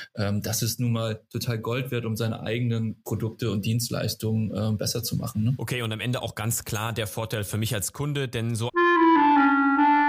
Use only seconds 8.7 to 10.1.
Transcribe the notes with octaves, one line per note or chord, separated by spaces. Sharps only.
F4
E4
D4
C#4
D4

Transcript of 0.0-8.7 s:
ähm, das ist nun mal total Gold wert, um seine eigenen Produkte und Dienstleistungen ähm, besser zu machen. Ne? Okay, und am Ende auch ganz klar der Vorteil für mich als Kunde, denn so